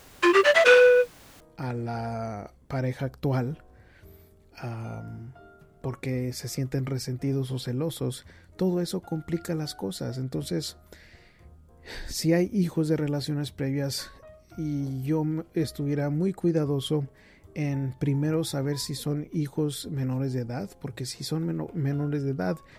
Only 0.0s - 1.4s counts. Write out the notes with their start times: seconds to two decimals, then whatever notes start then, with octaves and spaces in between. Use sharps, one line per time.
0.23 F4
0.34 G4
0.44 D5
0.55 E5
0.65 B4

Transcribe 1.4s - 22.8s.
a la pareja actual porque se sienten resentidos o celosos. Todo eso complica las cosas. Entonces, si hay hijos de relaciones previas y yo estuviera muy cuidadoso en primero saber si son hijos menores de edad, porque si son menores de edad